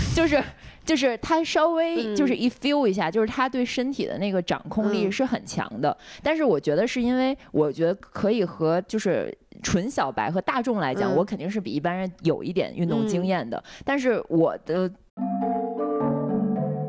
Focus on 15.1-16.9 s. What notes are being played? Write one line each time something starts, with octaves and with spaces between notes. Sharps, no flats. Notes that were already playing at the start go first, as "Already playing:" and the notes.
G3 B3 C4 F5
A4 A#4 F5 F#5 G#5
D4 A4 D5 F5 D6
D3 A#3 C#4 C#5 D#5 A5
G3 A3 A4 F#5
D3 D#3 C5 E5 F#5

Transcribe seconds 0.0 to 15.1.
就是 就是他稍微就是一 feel 一下，就是他对身体的那个掌控力是很强的。但是我觉得是因为我觉得可以和就是纯小白和大众来讲，我肯定是比一般人有一点运动经验的。但是我的。”